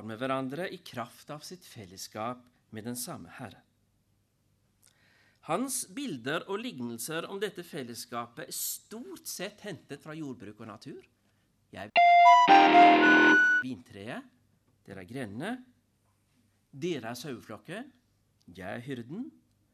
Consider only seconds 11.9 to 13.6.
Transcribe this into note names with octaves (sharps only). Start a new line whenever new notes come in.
F5
B5
D#4 F4 G4 G5
F5
F#6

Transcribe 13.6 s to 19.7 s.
vintreet, dere er grenene, dere er saueflokken, jeg er hyrden.